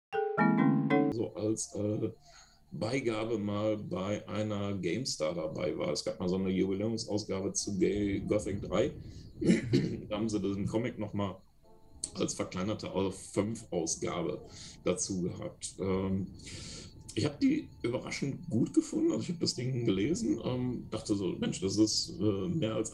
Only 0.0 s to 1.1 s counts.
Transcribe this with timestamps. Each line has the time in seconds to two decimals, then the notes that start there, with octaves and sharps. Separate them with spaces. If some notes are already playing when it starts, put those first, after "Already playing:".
0.13 G#4 A4 G5
0.38 E3 G#3 A#3 C4 E4
0.58 D3 G#3 A3 C4 C#4 E4
0.90 C#4 D#4 A4 C#5 F#5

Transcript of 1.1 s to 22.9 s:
so als äh, Beigabe mal bei einer GameStar dabei war. Es gab mal so eine Jubiläumsausgabe zu Gothic 3 da haben sie den Comic nochmal als verkleinerte 5-Ausgabe dazu gehabt. Ähm, ich habe die überraschend gut gefunden. Also ich habe das Ding gelesen, ähm, dachte so, Mensch, das ist äh, mehr als